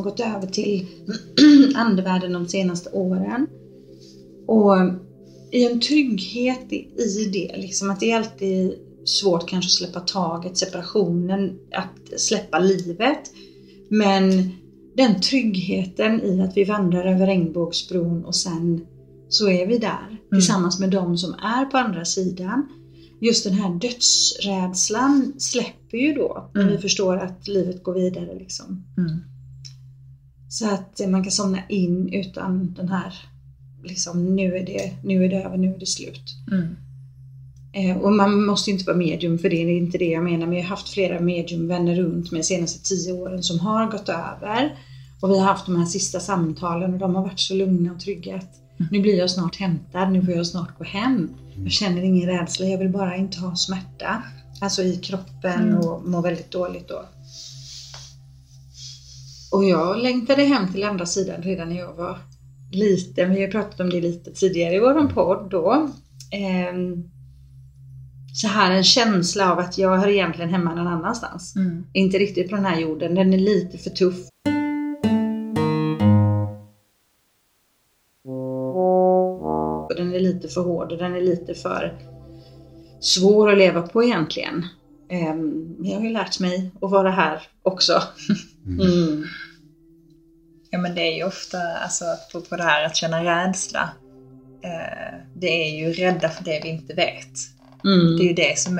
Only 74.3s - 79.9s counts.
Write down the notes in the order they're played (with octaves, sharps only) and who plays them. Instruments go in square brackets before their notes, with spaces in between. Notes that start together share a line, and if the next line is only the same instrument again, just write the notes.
[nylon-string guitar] D4
A3
D#3
G#2
[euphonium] C3
F#3
D#2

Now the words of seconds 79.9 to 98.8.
och den är lite för hård och den är lite för svår att leva på egentligen. Ehm, Men jag har ju lärt mig att vara här också. Mm. Ja men det är ju ofta, alltså på, på det här att känna rädsla. Eh, det är ju rädda för det vi inte vet. Det är Mm. ju det som